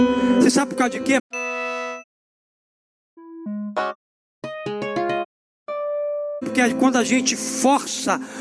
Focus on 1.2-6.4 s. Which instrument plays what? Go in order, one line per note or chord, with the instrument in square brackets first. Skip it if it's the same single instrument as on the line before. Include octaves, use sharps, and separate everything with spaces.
[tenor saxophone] B3 [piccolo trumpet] E5 [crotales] E7
[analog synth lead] E4
G#3
[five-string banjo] G#3 C#4 F#4 [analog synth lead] D6
[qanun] D#5
G#3
C#5
F4
D#5
[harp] D5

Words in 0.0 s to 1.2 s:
Você sabe por causa de quê?